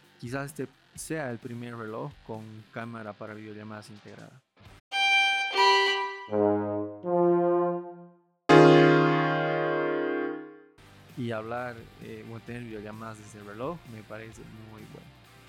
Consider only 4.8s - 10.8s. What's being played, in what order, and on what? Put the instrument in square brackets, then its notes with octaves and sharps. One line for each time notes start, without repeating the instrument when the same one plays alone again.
[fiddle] G5
G4 B5
[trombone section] G#2
F3
[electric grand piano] D#3 C#4 F4 G#4